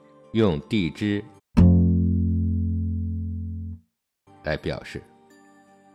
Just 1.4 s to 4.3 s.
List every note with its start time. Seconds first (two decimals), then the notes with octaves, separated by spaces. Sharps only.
1.57 F2 A3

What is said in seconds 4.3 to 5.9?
来表示。